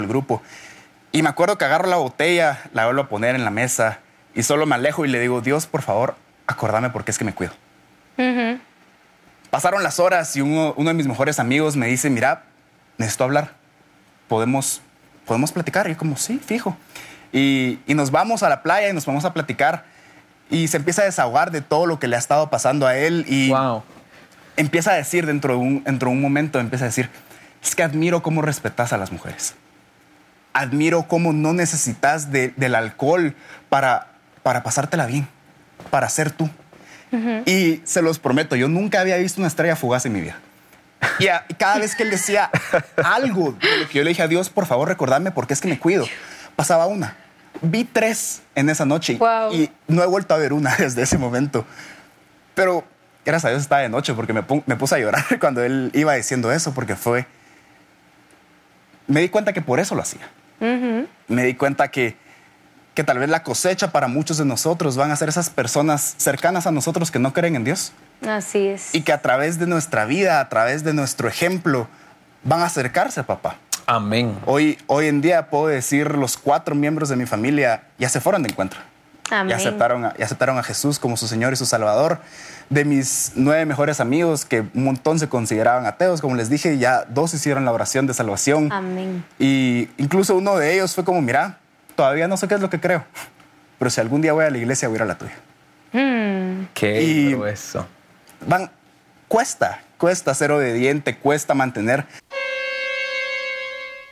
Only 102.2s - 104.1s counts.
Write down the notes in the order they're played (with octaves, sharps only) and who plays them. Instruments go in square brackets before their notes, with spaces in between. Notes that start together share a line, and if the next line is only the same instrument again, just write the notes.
[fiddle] C5 C#5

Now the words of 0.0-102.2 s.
del grupo. Y me acuerdo que agarro la botella, la vuelvo a poner en la mesa y solo me alejo y le digo, Dios, por favor, acordame porque es que me cuido. Pasaron las horas y uno, uno de mis mejores amigos me dice, mira, necesito hablar. Podemos, podemos platicar. Y yo como, sí, fijo. Y, y nos vamos a la playa y nos vamos a platicar. Y se empieza a desahogar de todo lo que le ha estado pasando a él. Y Wow. empieza a decir dentro de un, dentro de un momento, empieza a decir, es que admiro cómo respetas a las mujeres. Admiro cómo no necesitas de- del alcohol para, para pasártela bien, para ser tú. Y se los prometo, yo nunca había visto una estrella fugaz en mi vida. Y, a- cada vez que él decía algo de lo que yo le dije a Dios, por favor, recordadme porque es que me cuido, pasaba una. Vi tres en esa noche y- Wow. y no he vuelto a ver una desde ese momento. Pero gracias a Dios estaba de noche porque me, me puse a llorar cuando él iba diciendo eso porque fue... Me di cuenta que por eso lo hacía. Me di cuenta que, que tal vez la cosecha para muchos de nosotros van a ser esas personas cercanas a nosotros que no creen en Dios Así es. y que a través de nuestra vida, a través de nuestro ejemplo, van a acercarse a papá. Amén. Hoy, hoy en día puedo decir los cuatro miembros de mi familia ya se fueron de encuentro. Amén. Ya aceptaron, a, ya aceptaron a Jesús como su Señor y su Salvador. De mis nueve mejores amigos, que un montón se consideraban ateos, como les dije, ya dos hicieron la oración de salvación. Amén. Y incluso uno de ellos fue como, mira, todavía no sé qué es lo que creo, pero si algún día voy a la iglesia, voy a ir a la tuya. Mm, Qué Y- grueso. Van, cuesta, cuesta ser obediente, cuesta mantener